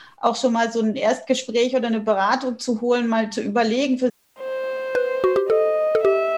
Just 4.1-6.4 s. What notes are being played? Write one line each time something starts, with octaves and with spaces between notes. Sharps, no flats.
C5
B4
F#4
G4
A4 D#5
A4
G4 E5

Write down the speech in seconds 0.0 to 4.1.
auch schon mal so ein Erstgespräch oder eine Beratung zu holen, mal zu überlegen für